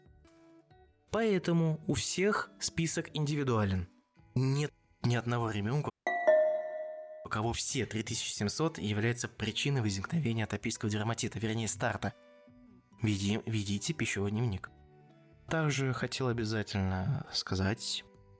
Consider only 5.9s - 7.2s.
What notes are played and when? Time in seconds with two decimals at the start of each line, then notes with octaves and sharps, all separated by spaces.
6.07 F5
6.27 D#5